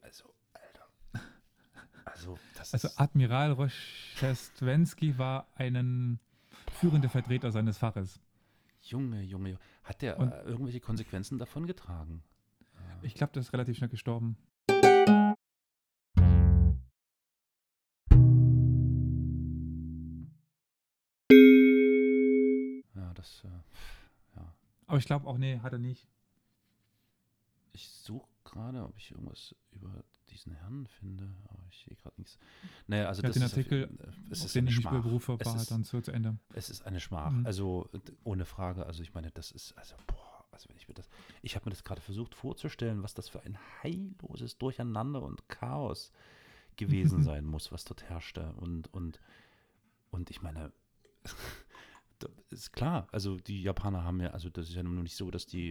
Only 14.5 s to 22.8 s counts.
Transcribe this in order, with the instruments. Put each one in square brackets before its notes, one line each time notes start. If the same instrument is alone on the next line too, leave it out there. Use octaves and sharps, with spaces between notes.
[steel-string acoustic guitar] G4
G4 F#5
G#3
[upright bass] C2 F2
D#2 B2
[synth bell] C4 G#4 C#7